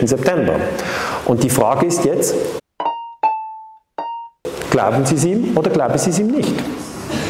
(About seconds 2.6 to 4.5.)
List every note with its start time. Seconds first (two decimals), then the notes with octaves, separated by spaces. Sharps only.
2.80 B5
2.85 A#5
3.23 A5
3.98 A#5